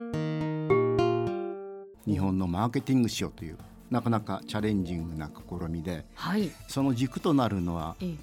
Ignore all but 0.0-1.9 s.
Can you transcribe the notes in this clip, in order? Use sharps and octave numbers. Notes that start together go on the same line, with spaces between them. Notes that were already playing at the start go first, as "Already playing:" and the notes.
Already playing: A#3
D#3
D#4
A#2 G4
F4
G3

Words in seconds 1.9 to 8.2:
日本のマーケティングしようというなかなかチャレンジングな試みではい。その軸となるのは、ええ。